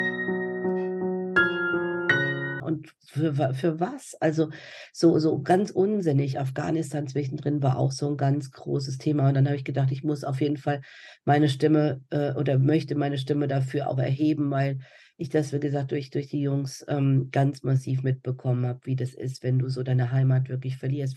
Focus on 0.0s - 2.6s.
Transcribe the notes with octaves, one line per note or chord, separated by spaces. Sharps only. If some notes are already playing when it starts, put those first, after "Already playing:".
Already playing: B2 F#3 A#6
F#3
F#3
F#3
F3 F6 G#6
F3
C#3 F#6 A#6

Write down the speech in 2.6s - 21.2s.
Und für, für was? Also so, so ganz unsinnig. Afghanistan zwischendrin war auch so ein ganz großes Thema. Und dann habe ich gedacht, ich muss auf jeden Fall meine Stimme äh, oder möchte meine Stimme dafür auch erheben, weil ich das, wie gesagt, durch, durch die Jungs ähm, ganz massiv mitbekommen habe, wie das ist, wenn du so deine Heimat wirklich verlierst.